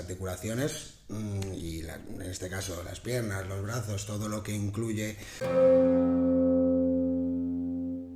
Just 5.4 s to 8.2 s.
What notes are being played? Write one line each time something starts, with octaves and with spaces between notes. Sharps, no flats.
F2 F#3 C4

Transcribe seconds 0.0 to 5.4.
articulaciones mm, y en este caso las piernas, los brazos, todo lo que incluye